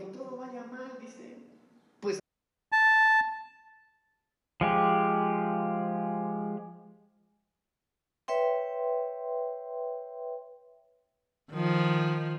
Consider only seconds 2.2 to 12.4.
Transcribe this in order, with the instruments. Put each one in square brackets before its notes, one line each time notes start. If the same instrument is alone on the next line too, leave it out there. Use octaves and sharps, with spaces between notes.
[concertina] A5
[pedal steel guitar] F3 G#3 G4
[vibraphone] B4 C#5 E5 G5 C6
[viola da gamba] D#3 F3